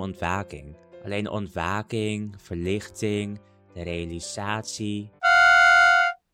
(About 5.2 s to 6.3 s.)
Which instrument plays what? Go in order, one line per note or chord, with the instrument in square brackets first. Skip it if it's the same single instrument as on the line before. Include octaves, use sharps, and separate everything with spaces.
[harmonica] F5 F#5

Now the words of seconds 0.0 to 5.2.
ontwaking. Alleen ontwaking, verlichting, de realisatie,